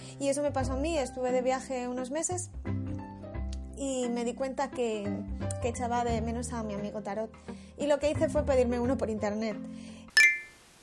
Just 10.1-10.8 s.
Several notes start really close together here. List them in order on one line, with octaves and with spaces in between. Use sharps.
A6 D7 C7